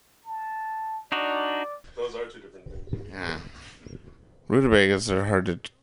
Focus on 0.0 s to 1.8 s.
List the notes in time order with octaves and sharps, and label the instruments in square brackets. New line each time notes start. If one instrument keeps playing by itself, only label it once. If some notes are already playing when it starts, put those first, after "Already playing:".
[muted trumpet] A5
[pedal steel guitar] D4 D#4 F#4 [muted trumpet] D5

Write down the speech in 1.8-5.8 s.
Those are two different things. Yeah, rutabagas are hard to.